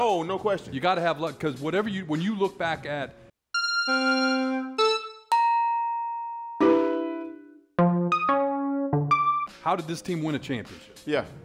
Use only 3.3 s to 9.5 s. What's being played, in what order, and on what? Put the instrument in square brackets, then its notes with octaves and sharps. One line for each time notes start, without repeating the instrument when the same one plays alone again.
[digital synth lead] F6
[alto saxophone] C4
[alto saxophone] A4 [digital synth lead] E6
[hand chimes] A#5
[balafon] D4 G4 [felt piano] E4 B4
[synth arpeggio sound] F3
D#6
C#4
D3
D6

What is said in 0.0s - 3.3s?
Oh, no question. You got to have luck because whatever you, when you look back at